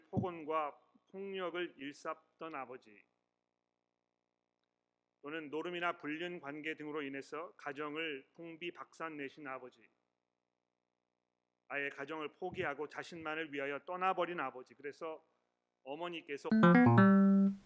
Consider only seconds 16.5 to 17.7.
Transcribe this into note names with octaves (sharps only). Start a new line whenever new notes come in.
A3
F3
B3
A#2
G3